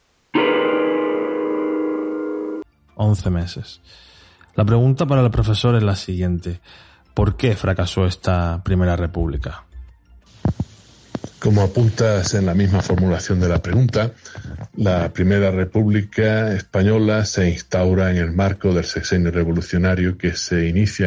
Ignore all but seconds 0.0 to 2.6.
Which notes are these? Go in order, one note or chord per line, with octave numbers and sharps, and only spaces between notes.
D#4 F4 G4 G#4 A#4 B4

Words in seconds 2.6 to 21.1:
11 meses. La pregunta para el profesor es la siguiente. ¿Por qué fracasó esta Primera República? Como apuntas en la misma formulación de la pregunta, la Primera República Española se instaura en el marco del sexenio revolucionario que se inicia